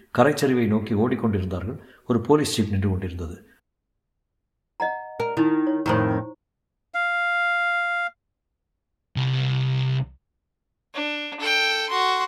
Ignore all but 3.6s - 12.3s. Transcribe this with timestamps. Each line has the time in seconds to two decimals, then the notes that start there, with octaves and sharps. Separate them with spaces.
4.80 D#5 F#5 A#5
5.20 A#4
5.37 D#3 D#4 E4
5.67 C#5
5.86 F2 A2 D#3 C5 A#5 C#6
6.94 F5
9.16 C2 C3
10.94 D4
11.40 A4 G5
11.89 F#4 C6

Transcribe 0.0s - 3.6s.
கரைச்சரிவை நோக்கி ஓடிக்கொண்டிருந்தார்கள். ஒரு போலீஸ் ஜீப் நின்று கொண்டிருந்தது.